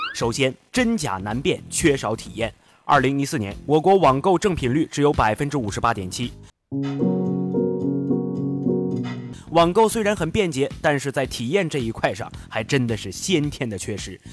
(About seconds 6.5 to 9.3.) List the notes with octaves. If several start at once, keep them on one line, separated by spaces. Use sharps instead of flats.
C#3
F#3 B3 F#4 A#4
C#3
F#3 B3 F#4 A#4
C#3
F#3 B3 F#4 A#4
C#3
F#3 B3 F#4 A#4
B2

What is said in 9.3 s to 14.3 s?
网购虽然很便捷，但是在体验这一块上，还真的是先天的缺失。